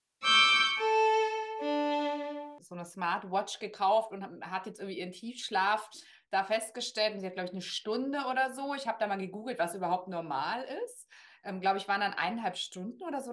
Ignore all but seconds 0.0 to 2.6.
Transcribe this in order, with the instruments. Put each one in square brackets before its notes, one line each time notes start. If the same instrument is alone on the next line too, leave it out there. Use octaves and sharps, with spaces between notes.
[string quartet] C#6 D6 E6 G6
A4
D4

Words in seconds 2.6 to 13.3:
so eine Smartwatch gekauft und hat jetzt irgendwie ihren Tiefschlaf da festgestellt. Und sie hat, glaube ich, eine Stunde oder so. Ich habe da mal gegoogelt, was überhaupt normal ist ähm, glaube ich, waren dann eineinhalb Stunden oder so.